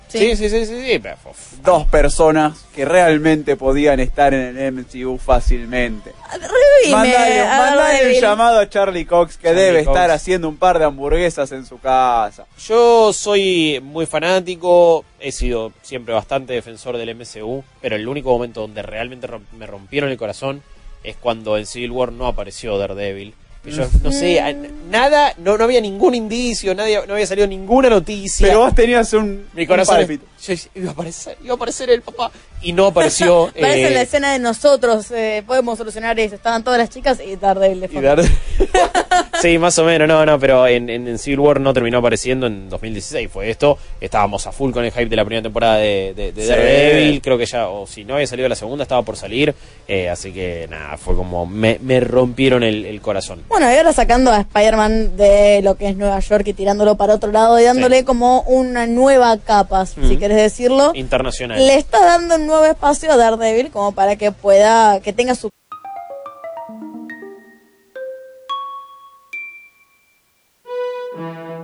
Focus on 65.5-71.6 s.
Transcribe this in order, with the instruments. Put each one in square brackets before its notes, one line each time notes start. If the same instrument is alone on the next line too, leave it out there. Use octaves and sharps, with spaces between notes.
[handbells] D#6
G5
F5
C#5
D6
E5
A#5
A3
D#4
A#3
A#6
G4
[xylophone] C5
C#6
D7
[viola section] B4
E3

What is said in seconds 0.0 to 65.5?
Sí, sí, sí, Dos personas que realmente podían estar en el MCU fácilmente. Revivime Mandale, mandale un llamado a Charlie Cox que Charlie debe Cox. estar haciendo un par de hamburguesas en su casa. Yo soy muy fanático, he sido siempre bastante defensor del MCU, pero el único momento donde realmente me rompieron el corazón es cuando en Civil War no apareció Daredevil. Yo no sé, nada, no, no había ningún indicio, nadie, no había salido ninguna noticia. Pero vos tenías un, Mi corazón yo iba a aparecer, iba a aparecer el papá y no apareció. Parece eh, la escena de nosotros, eh, podemos solucionar eso. Estaban todas las chicas y Daredevil de y fondo. Sí, más o menos, no, no, pero en, en- en Civil War no terminó apareciendo en 2016, fue esto. Estábamos a full con el hype de la primera temporada de, de, de Sí. Daredevil, creo que ya, o si no había salido la segunda, estaba por salir. eh, así que nada, fue como, me, me rompieron el, el corazón. Bueno, y ahora sacando a Spider-Man de lo que es Nueva York y tirándolo para otro lado y dándole como una nueva capa, si querés decirlo. Internacional. Le está dando un nuevo espacio a Daredevil como para que pueda, que tenga su